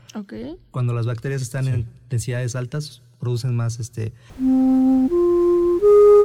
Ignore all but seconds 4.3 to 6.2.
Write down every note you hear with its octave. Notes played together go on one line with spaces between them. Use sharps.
C4
F4
G#4